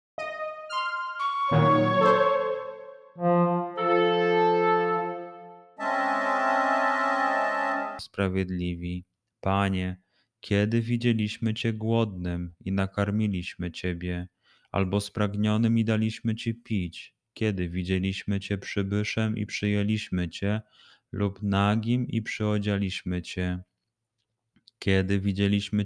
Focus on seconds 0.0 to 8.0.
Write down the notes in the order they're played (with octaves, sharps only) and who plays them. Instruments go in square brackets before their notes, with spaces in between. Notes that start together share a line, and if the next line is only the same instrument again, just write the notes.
[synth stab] D#5
C6 F6
[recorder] C#6
[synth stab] A#2 D#3 F#3 [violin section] C#5
[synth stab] A4 C5
[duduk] F3
[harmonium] F3 [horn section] A4
[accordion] G#3 C4 C#4 D#5 E5 A5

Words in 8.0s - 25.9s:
sprawiedliwi: Panie, kiedy widzieliśmy Cię głodnym i nakarmiliśmy Ciebie, albo spragnionym i daliśmy Ci pić? Kiedy widzieliśmy Cię przybyszem i przyjęliśmy Cię, lub nagim i przyodzialiśmy Cię? Kiedy widzieliśmy